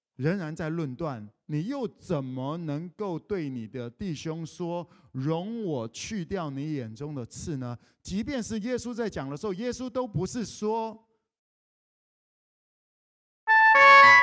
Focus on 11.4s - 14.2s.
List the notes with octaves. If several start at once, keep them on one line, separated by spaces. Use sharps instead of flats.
A5
C#5
B5